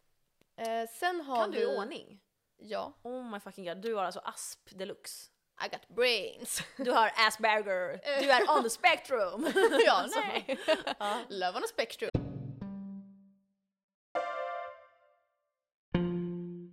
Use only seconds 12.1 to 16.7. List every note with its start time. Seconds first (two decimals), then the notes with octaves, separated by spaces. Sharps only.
12.14 A#2 C#3 F#3 G#3
12.61 G3
14.15 C5 D5 E5 F5
15.94 F3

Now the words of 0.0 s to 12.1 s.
Eh, sen har Kan vi... du i ordning? Ja. Oh my fucking god, du har alltså asp deluxe. I got brains. Du har Asperger, du är on the spectrum. ja, Alltså, nej. Love on a spectrum.